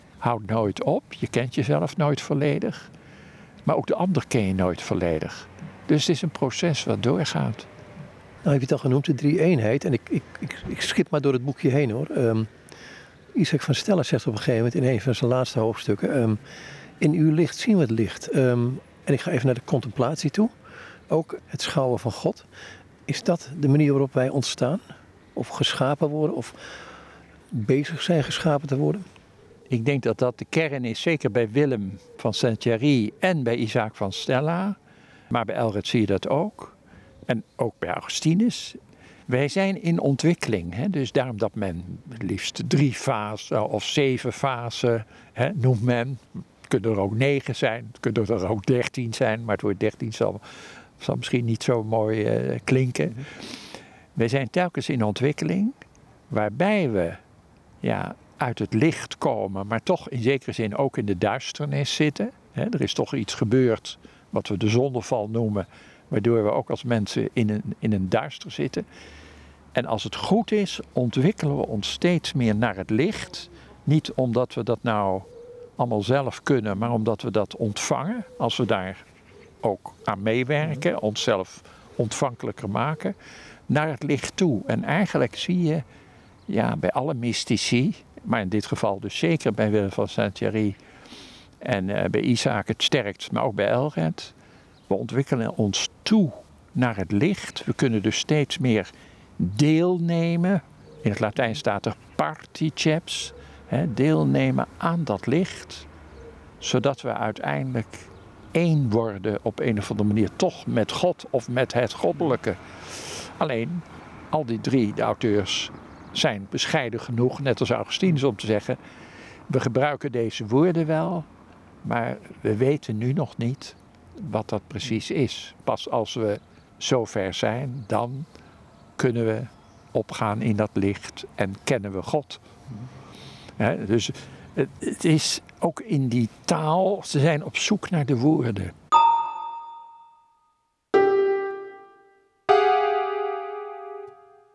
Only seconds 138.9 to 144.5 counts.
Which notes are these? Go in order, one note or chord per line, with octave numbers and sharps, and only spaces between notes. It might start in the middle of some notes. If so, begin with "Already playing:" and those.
A5 A#5 D#6
G4
G4 G#4 F5 F#5